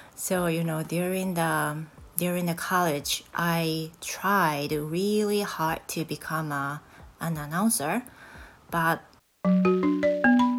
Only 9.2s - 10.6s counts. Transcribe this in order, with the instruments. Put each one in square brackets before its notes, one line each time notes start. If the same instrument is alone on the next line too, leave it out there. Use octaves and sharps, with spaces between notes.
[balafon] F#3
F#4
D4
D5
B3
B5